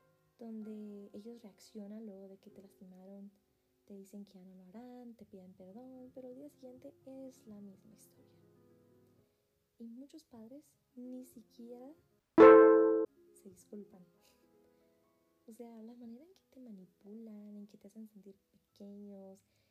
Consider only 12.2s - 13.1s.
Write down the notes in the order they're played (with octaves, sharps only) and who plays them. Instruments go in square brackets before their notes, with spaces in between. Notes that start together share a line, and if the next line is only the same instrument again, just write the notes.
[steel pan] E4 A4 C5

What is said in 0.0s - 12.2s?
donde ellos reaccionan luego de que te lastimaron, te dicen que ya no lo harán, te piden perdón, pero el día siguiente es la misma historia. Y muchos padres ni siquiera